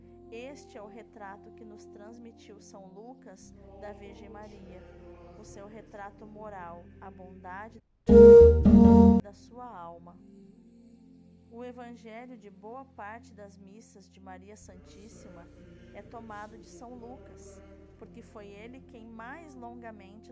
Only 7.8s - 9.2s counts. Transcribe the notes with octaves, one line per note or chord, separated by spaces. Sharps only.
C#2 G#3 A#3 A#4
D#2
D1 G3 G#3 A#3
E2 G3 A3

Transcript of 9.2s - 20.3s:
da sua alma. O evangelho de boa parte das missas de Maria Santíssima é tomado de São Lucas, porque foi ele quem mais longamente